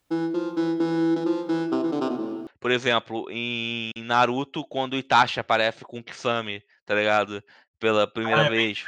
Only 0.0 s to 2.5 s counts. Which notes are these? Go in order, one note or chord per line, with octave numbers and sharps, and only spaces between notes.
E3
F3
E3
E3
E3
F3
E3
C3
E3
D3
C3
B2
A2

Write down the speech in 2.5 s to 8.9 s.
Por exemplo, em Naruto, quando o Itachi aparece com o Kisame, tá ligado? Pela primeira ah, é, vez.